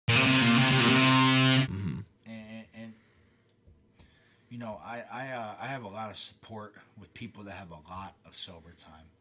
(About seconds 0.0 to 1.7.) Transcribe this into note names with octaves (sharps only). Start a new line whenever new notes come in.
A#2
C3
C3
A#2
C3
C3
A#2
C3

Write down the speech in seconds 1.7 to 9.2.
and, and you know, I I, uh, I have a lot of support with people that have a lot of sober time